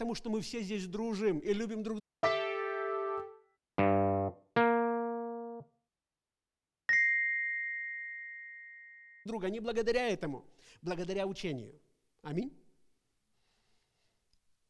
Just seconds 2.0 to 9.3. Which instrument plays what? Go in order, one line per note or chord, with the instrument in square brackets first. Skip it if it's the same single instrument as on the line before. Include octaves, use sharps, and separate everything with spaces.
[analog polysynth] G4 A4 [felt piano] E5 D6 B6
[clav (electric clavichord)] G2
A#3
[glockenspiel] A#6 C7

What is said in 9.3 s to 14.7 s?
друга, не благодаря этому, благодаря учению. Аминь.